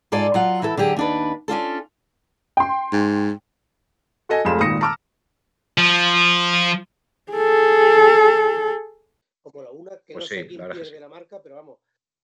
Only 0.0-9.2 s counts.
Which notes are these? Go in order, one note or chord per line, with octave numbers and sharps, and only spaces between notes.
G#2 F4 A4 D5 G#5
F#3 F4 F#5
E3 E4 A4
D3 F#3 G4 G#4
D#2 D4 B4
C#4 D4 F4 A4
G5 C6
G#2
F#4 A4 D#5 G#5
F1 F2 G#3 F4 E7
G#1 A#2 D#3 D#6 A#6 C#7
A5 A#5 D6 E6 F6
F3
G#4 A4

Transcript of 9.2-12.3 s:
como la una, que pues no sé quién pierde la marca, pero vamos.